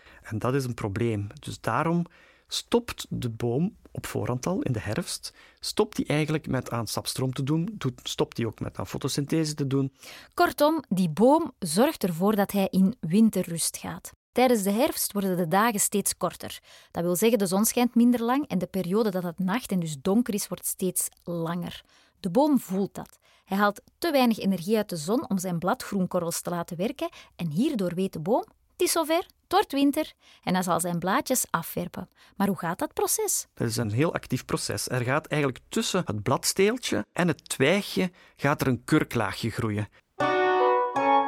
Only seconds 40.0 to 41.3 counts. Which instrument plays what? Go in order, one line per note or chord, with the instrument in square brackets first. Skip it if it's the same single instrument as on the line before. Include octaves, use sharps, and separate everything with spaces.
[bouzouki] D4 D#4 [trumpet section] F#4
[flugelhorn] B4
[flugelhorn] C#4 [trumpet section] A4 A#5 C#6 [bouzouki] G#5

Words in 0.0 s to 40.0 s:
En dat is een probleem. Dus daarom stopt de boom op voorhand al in de herfst, stopt hij eigenlijk met aan sapstroom te doen, stopt hij ook met aan fotosynthese te doen. Kortom, die boom zorgt ervoor dat hij in winterrust gaat. Tijdens de herfst worden de dagen steeds korter. Dat wil zeggen, de zon schijnt minder lang en de periode dat het nacht en dus donker is, wordt steeds langer. De boom voelt dat. Hij haalt te weinig energie uit de zon om zijn bladgroenkorrels te laten werken en hierdoor weet de boom, het is zover, wordt winter en hij zal zijn blaadjes afwerpen. Maar hoe gaat dat proces? Dat is een heel actief proces. Er gaat eigenlijk tussen het bladsteeltje en het twijgje gaat er een kurklaagje groeien.